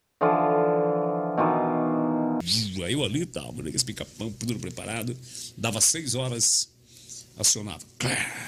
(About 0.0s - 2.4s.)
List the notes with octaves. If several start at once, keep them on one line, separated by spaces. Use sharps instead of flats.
D3 E3 F3 F4
B2 D#3 E3 F4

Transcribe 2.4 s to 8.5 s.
Aí eu ali e tal, aqueles pica-pão, tudo preparado. Dava seis horas, acionava.